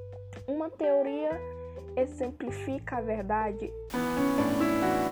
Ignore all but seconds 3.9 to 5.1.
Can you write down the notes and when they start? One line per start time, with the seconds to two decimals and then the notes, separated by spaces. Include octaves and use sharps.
3.94 E3 B3
4.17 C#4
4.38 A2 D4
4.60 E4
4.82 E3 F#4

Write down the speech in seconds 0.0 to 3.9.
Uma teoria exemplifica a verdade